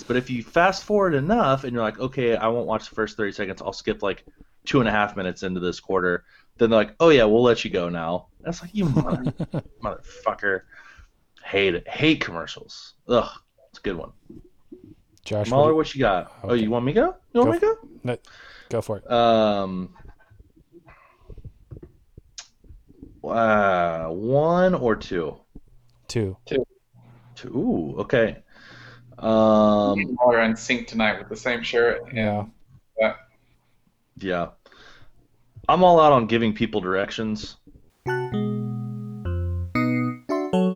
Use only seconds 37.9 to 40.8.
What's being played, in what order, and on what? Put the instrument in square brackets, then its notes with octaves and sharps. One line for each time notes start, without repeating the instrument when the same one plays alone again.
[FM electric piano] C3 F#4 A5 F#6
B2 G#3
F2 F3
B2 B3 D#4 D#6 C7 C#7
D4 F#4 E5 C6
F#3 A4 C#5 F#5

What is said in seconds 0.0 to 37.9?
But if you fast forward enough and you're like, okay, I won't watch the first 30 seconds. I'll skip like two and a half minutes into this quarter. Then they're like, oh yeah, we'll let you go now. That's like you mother, motherfucker. Hate it. Hate commercials. Ugh, it's a good one. Josh, what what you got? Oh, you want me to go? You want me to you- no, go for it. Um, uh, one or two? Two. Two. Two. Ooh, okay. Um, We're in sync tonight with the same shirt. Yeah. Yeah. yeah. I'm all out on giving people directions